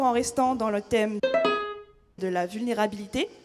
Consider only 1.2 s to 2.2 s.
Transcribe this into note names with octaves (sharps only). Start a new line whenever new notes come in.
C5
E5
G#4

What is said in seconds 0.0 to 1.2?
en restant dans le thème